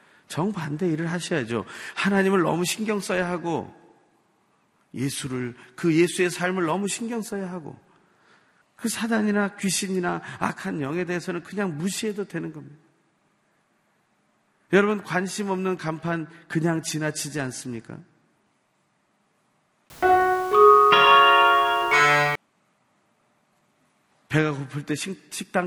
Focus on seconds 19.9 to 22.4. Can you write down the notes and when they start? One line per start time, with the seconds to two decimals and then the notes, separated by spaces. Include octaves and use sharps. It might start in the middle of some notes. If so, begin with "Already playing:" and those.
20.02 F#4
20.51 G#4 C#6 D#6
20.92 F4 A#4 C#5
21.91 D3 C#7